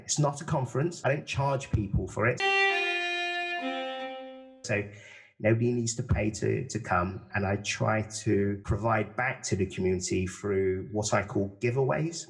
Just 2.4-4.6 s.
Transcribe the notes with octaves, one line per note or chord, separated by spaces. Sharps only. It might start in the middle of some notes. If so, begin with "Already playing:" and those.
Already playing: G4
F4
C4